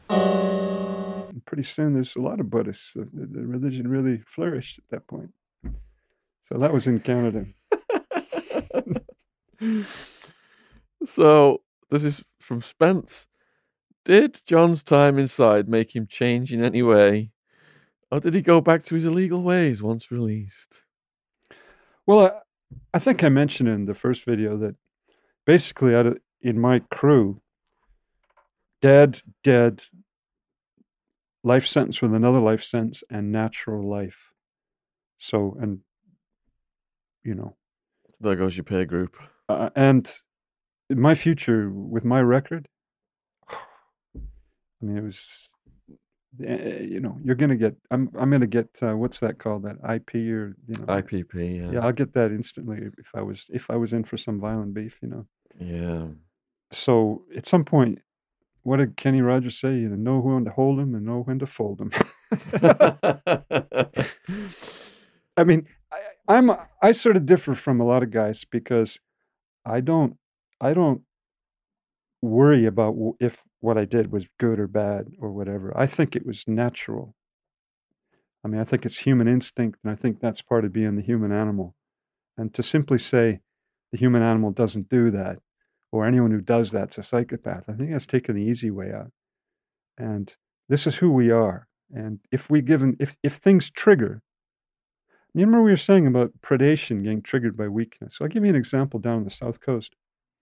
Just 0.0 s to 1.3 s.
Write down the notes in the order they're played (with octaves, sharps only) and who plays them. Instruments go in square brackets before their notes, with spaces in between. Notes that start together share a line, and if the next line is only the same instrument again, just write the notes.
[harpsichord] G2 F#3 G#3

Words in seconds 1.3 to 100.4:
And pretty soon there's a lot of Buddhists. The, the religion really flourished at that point. So that was in Canada. so this is from Spence. Did John's time inside make him change in any way? Or did he go back to his illegal ways once released? Well, I, I think I mentioned in the first video that basically, in my crew, dead, dead, life sentence with another life sentence, and natural life. So, and, you know. There goes your peer group. Uh, and my future with my record, I mean, it was, eh, you know, you're going to get, I'm, I'm going to get, uh, what's that called? That IP or, you know. IPP, yeah. Yeah, I'll get that instantly if I was, if I was in for some violent beef, you know. Yeah. So at some point, what did Kenny Rogers say? You know know when to hold him and know when to fold him. I mean, I'm I sort of differ from a lot of guys because I don't I don't worry about if what I did was good or bad or whatever. I think it was natural. I mean, I think it's human instinct, and I think that's part of being the human animal. And to simply say the human animal doesn't do that, or anyone who does that's a psychopath, I think that's taking the easy way out. And this is who we are. And if we given if if things trigger, remember we were saying about predation getting triggered by weakness. I'll give you an example down on the south coast.